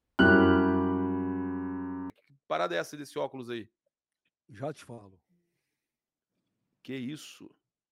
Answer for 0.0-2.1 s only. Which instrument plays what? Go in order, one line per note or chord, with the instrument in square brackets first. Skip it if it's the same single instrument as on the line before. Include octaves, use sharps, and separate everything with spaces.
[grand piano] F#2 G3 E4 G4 F6 F#6